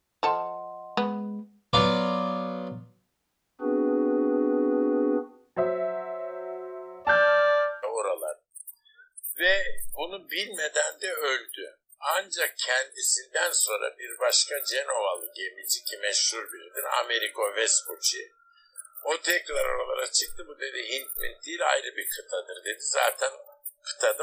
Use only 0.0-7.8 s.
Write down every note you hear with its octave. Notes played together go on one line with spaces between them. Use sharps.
F3 A4 D#5 F#5 C6
G#3 B3
F#3 B3 F4 D5
B3 C4 D4 F#4 G#4 B4
F#3 C5 E5
D5 A5 F6 G6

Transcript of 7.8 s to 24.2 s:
oralar. Ve bunu bilmeden de öldü. Ancak kendisinden sonra bir başka Cenovalı gemici ki meşhur biridir Americo Vespucci. O tekrar oralara çıktı. Bu dedi Hint mi değil ayrı bir kıtadır dedi. Zaten kıtada